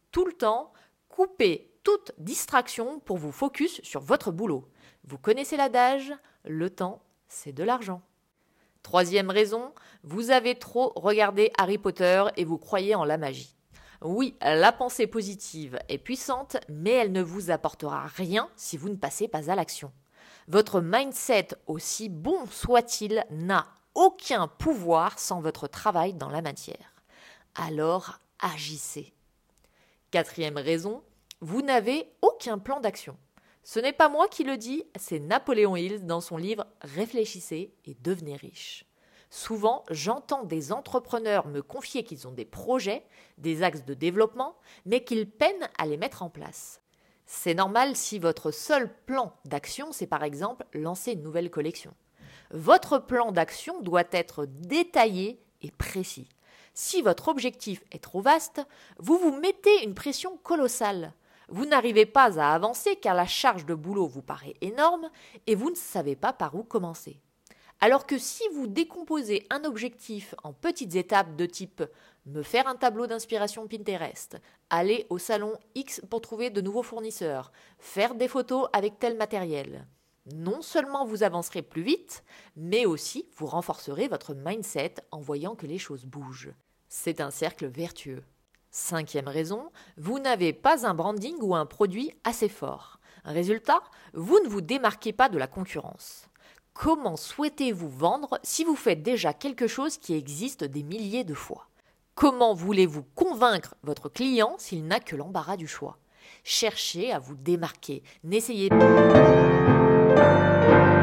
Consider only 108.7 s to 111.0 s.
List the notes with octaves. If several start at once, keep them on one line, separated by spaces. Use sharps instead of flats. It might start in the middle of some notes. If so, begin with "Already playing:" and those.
Already playing: A#1 A2 F3 A3
C5
D5
D5
D2 C3 F3 A3 D#5
D2 C3 F3 A3
C5
G1 G2 F3 D5
A#4
G1 G2 F3 C5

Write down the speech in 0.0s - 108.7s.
tout le temps, coupez toute distraction pour vous focus sur votre boulot. Vous connaissez l'adage, le temps, c'est de l'argent. Troisième raison, vous avez trop regardé Harry Potter et vous croyez en la magie. Oui, la pensée positive est puissante, mais elle ne vous apportera rien si vous ne passez pas à l'action. Votre mindset, aussi bon soit-il, n'a aucun pouvoir sans votre travail dans la matière. Alors agissez. Quatrième raison, vous n'avez aucun plan d'action. Ce n'est pas moi qui le dis, c'est Napoléon Hill dans son livre Réfléchissez et devenez riche. Souvent, j'entends des entrepreneurs me confier qu'ils ont des projets, des axes de développement, mais qu'ils peinent à les mettre en place. C'est normal si votre seul plan d'action, c'est par exemple lancer une nouvelle collection. Votre plan d'action doit être détaillé et précis. Si votre objectif est trop vaste, vous vous mettez une pression colossale. Vous n'arrivez pas à avancer car la charge de boulot vous paraît énorme et vous ne savez pas par où commencer. Alors que si vous décomposez un objectif en petites étapes de type me faire un tableau d'inspiration Pinterest, aller au salon X pour trouver de nouveaux fournisseurs, faire des photos avec tel matériel, non seulement vous avancerez plus vite, mais aussi vous renforcerez votre mindset en voyant que les choses bougent. C'est un cercle vertueux. Cinquième raison, vous n'avez pas un branding ou un produit assez fort. Résultat, vous ne vous démarquez pas de la concurrence. Comment souhaitez-vous vendre si vous faites déjà quelque chose qui existe des milliers de fois? Comment voulez-vous convaincre votre client s'il n'a que l'embarras du choix? Cherchez à vous démarquer. N'essayez